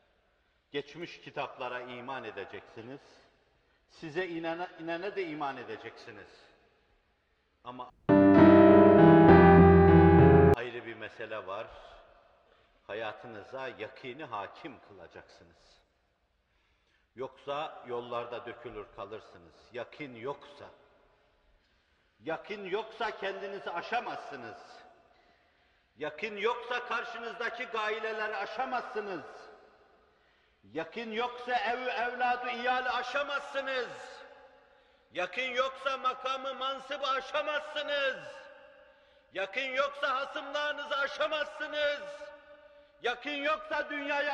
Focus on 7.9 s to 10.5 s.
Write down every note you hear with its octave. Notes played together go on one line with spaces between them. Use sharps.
G2 D4
E4
G2 D#4
G#3
E3
F2 G4
F2
E3
C#3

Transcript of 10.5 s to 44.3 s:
ayrı bir mesele var. Hayatınıza yakini hakim kılacaksınız. Yoksa yollarda dökülür kalırsınız. Yakin yoksa, yakin yoksa kendinizi aşamazsınız. Yakin yoksa karşınızdaki gaileleri aşamazsınız. Yakin yoksa ev evladı iyali aşamazsınız. Yakin yoksa makamı mansıbı aşamazsınız. Yakın yoksa hasımlarınızı aşamazsınız. Yakın yoksa dünyayı